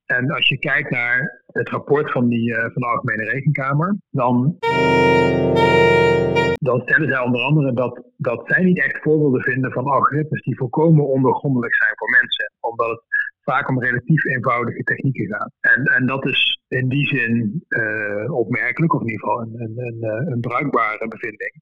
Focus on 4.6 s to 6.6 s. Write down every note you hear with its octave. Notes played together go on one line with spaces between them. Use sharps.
F2 C3 D#3 F#3 A#4
A#4
A#4